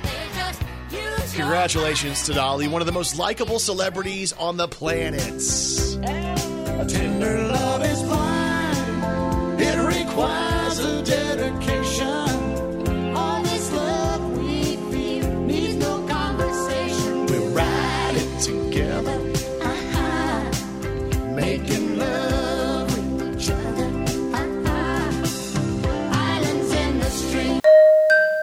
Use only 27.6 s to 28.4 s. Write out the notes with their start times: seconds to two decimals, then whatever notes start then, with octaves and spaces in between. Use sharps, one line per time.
27.64 D#5
28.10 G6